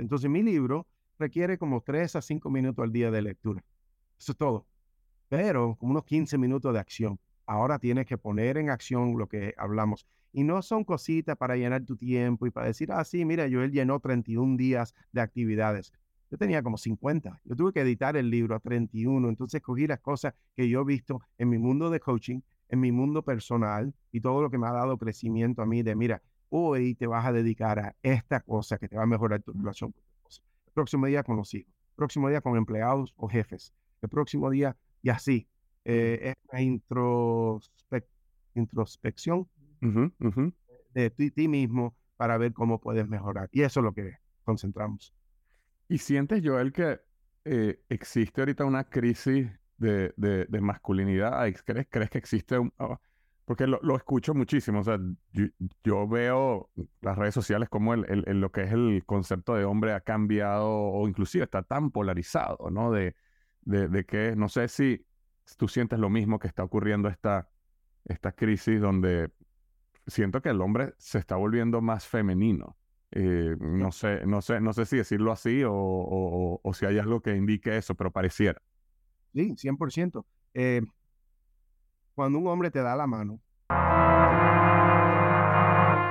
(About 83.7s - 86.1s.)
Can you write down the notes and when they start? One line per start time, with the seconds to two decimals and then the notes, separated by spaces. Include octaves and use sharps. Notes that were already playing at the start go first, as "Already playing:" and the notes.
Already playing: E2 C#3 F3
83.89 E3 E4
84.29 G#2 E3 F3 F4
85.11 G#2 D#3 F#3
85.52 F3 F4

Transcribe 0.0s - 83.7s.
Entonces, mi libro requiere como 3 a 5 minutos al día de lectura. Eso es todo. Pero como unos 15 minutos de acción. Ahora tienes que poner en acción lo que hablamos. Y no son cositas para llenar tu tiempo y para decir, ah, sí, mira, yo él llenó 31 días de actividades. Yo tenía como 50. Yo tuve que editar el libro a 31. Entonces cogí las cosas que yo he visto en mi mundo de coaching, en mi mundo personal y todo lo que me ha dado crecimiento a mí de, mira, hoy te vas a dedicar a esta cosa que te va a mejorar tu relación con tu esposa. El próximo día con los hijos. El próximo día con empleados o jefes. El próximo día y así. Eh, es una introspección de ti, mismo para ver cómo puedes mejorar. Y eso es lo que concentramos. ¿Y sientes, Joel, que eh, existe ahorita una crisis de, de, masculinidad? ¿Crees, ¿Crees, que existe un... Oh, porque lo, lo, escucho muchísimo, o sea, yo, veo las redes sociales como el, el, lo que es el concepto de hombre ha cambiado o inclusive está tan polarizado, ¿no? De, de, de que no sé si tú sientes lo mismo que está ocurriendo esta, esta crisis donde siento que el hombre se está volviendo más femenino. Eh, no sé, no sé, no sé si decirlo así o, si hay algo que indique eso, pero pareciera. Sí, 100%. Eh, cuando un hombre te da la mano,